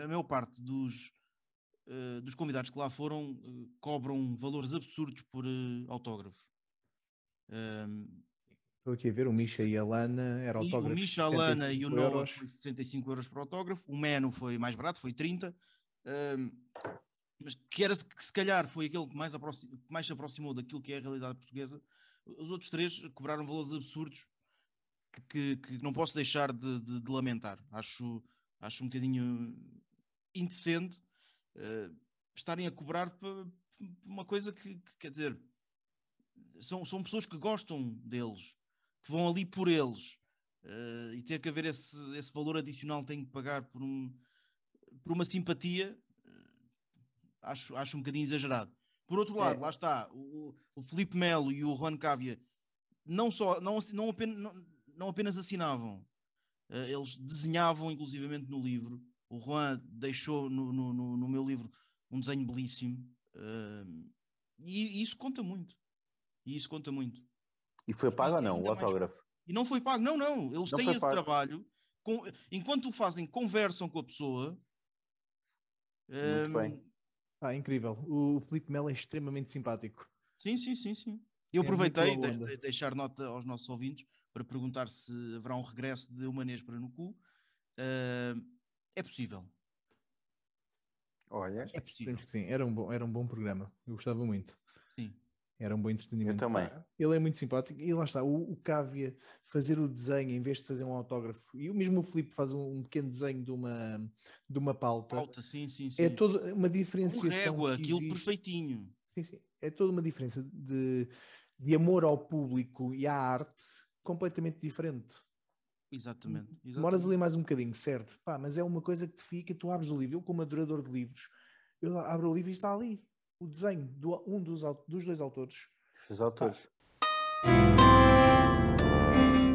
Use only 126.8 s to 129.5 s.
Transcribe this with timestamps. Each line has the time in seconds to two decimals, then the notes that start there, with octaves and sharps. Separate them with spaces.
127.02 D#5
127.44 B1 G#2 B2 E3 B3 E4 F4
127.78 C4 E4 C5 D5
128.19 F#1 D#2 A#2
128.78 D2 D5
129.10 G3 C4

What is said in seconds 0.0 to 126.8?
A maior parte dos, uh, dos convidados que lá foram cobram valores absurdos por autógrafo. Estou aqui a ver, o Misha e a Lana era autógrafo. O Misha, a Lana e o Noah foi 65 euros por autógrafo. O Meno foi mais barato, foi 30. Mas que era que se calhar foi aquele que mais, que mais se aproximou daquilo que é a realidade portuguesa. Os outros três cobraram valores absurdos que, que, que não posso deixar de, de, de, lamentar. Acho, acho um bocadinho indecente uh, estarem a cobrar por uma coisa que, que, quer dizer, são, são pessoas que gostam deles, que vão ali por eles, uh, e ter que haver esse, esse valor adicional tem que pagar por, um, por uma simpatia, acho, acho um bocadinho exagerado. Por outro lado, é. lá está, o, o Felipe Melo e o Juan Cávia não, só, não, não, apenas, não, não apenas assinavam, uh, eles desenhavam inclusivamente no livro. O Juan deixou no, no, no, meu livro um desenho belíssimo e, e isso conta muito. E isso conta muito. E foi pago ou não, o mais- autógrafo? E não foi pago, não, não. Eles Não têm esse pago. trabalho. com- enquanto o fazem, conversam com a pessoa. Muito Hum, bem. Ah, incrível. O Felipe Melo é extremamente simpático. Sim, sim, sim, sim. Eu É aproveitei de, de deixar nota aos nossos ouvintes para perguntar se haverá um regresso de Humanês para no cu. Hum, é possível. Olha, É possível. Sim, era um bom, era um bom programa. Eu gostava muito. Sim. Era um bom entretenimento. Eu também. Pá, Ele é muito simpático e lá está, o, o Cávia fazer o desenho em vez de fazer um autógrafo, e o mesmo o Filipe faz um, um pequeno desenho de uma, de uma pauta, Pauta, sim, sim, sim. é toda uma um diferenciação. régua, que aquilo perfeitinho. Sim, sim. É toda uma diferença de, de amor ao público e à arte completamente diferente. Exatamente. Demoras exatamente. ali mais um bocadinho, certo? Pá, mas é uma coisa que te fica, tu abres o livro, eu como adorador de livros, eu abro o livro e está ali o desenho de um dos, dos dois autores. autores.